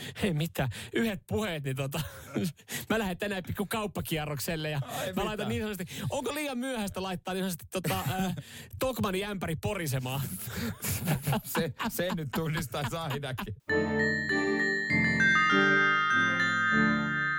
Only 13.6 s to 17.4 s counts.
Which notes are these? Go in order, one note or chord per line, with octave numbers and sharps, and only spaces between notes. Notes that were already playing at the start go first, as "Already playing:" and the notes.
F2 D3 A3 D#4 A4 A6
A#6
F3 A3 D4 G4 A6
A#6
F2 C3 D#3 A3 D4 C7
A6
G6
D#6
D3 G3 D4 G4 F6
A2 F3 C4 G6
A6
D2 D3 F3 A3